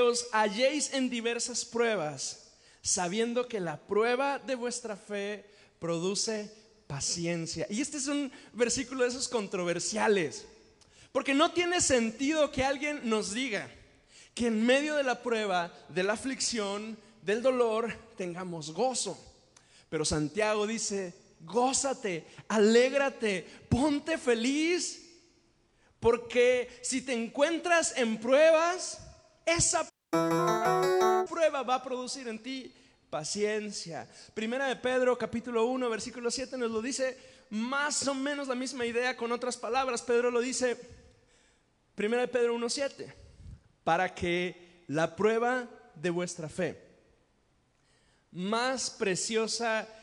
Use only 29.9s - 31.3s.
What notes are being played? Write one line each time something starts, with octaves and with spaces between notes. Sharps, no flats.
E3 E4
E3
F4
A3
F4
E3 F#4
C#4
A3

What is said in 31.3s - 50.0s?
prueba va a producir en ti paciencia. Primera de Pedro capítulo 1 versículo 7 nos lo dice más o menos la misma idea con otras palabras. Pedro lo dice, Primera de Pedro 1 7, para que la prueba de vuestra fe más preciosa